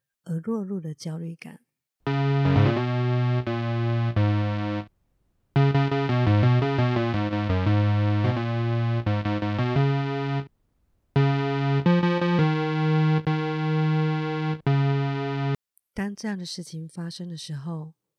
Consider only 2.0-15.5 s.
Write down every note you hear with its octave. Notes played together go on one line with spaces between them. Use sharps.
C#3
F#2
G#2
A#2
B2
A#2
G#2
C#3
C#3
C#3
B2
G#2
B2
C#3
B2
A#2
G#2
G#2
F#2
G#2
B2
A#2
G#2
G#2
G#2
B2
C#3
C#3
F3
F3
F3
D#3
D#3
C#3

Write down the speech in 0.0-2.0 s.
而落入了焦虑感。